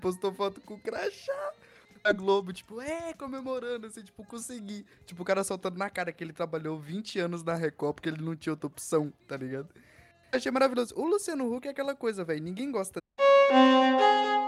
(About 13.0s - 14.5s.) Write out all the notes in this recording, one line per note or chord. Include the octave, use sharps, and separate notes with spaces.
C#5
C4
G#4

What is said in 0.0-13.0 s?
postou foto com o crachá a Globo, tipo, é, comemorando, assim, tipo, consegui. Tipo, o cara soltando na cara que ele trabalhou 20 anos na Record porque ele não tinha outra opção, tá ligado? Achei maravilhoso. O Luciano Huck é aquela coisa, velho. Ninguém gosta